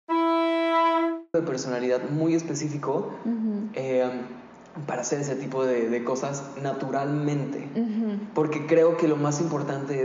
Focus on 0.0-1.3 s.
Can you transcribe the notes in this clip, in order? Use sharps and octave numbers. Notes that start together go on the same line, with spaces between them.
E4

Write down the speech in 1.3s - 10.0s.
de personalidad muy específico eh, para hacer ese tipo de, de cosas naturalmente. Porque creo que lo más importante